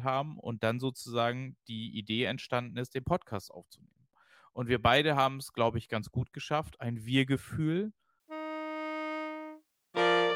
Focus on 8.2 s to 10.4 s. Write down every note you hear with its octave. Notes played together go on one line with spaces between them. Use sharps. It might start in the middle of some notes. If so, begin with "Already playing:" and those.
D#4
F3 A#4 D5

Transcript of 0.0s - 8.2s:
haben und dann sozusagen die Idee entstanden ist, den Podcast aufzunehmen. Und wir beide haben es, glaube ich, ganz gut geschafft, ein Wir-Gefühl